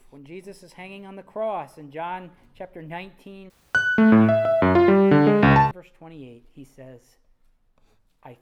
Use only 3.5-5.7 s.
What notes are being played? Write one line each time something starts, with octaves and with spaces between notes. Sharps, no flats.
F#6
A3
A2
E5
E5
F#2
F4
G3
D3
G#3
C#2
A5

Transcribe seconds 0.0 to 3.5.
When Jesus is hanging on the cross in John chapter 19,